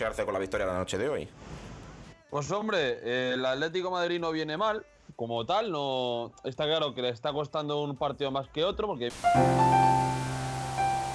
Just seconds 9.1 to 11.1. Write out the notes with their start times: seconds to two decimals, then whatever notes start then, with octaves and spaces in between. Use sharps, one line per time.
9.24 F5
9.35 C2 C3 F3 G5
9.59 A5
9.72 G5
9.83 A5
10.78 G5